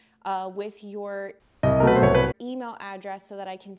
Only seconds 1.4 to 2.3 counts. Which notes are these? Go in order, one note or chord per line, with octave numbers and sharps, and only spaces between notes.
C2 D#5
A#4
B2 F#3 A3 B4
C5
C2 C#5
B4